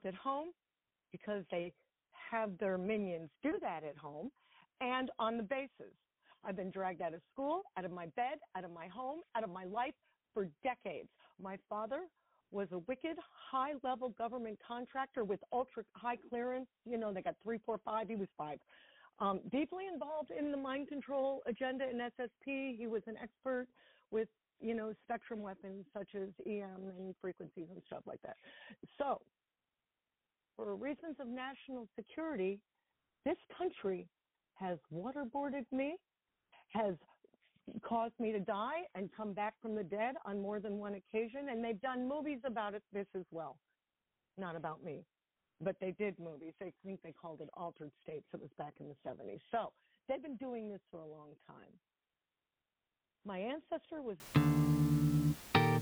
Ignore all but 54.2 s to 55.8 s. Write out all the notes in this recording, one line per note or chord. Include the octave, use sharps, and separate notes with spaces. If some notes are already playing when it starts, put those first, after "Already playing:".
D#2 D3
A#2 D#3 G4 A4 A#4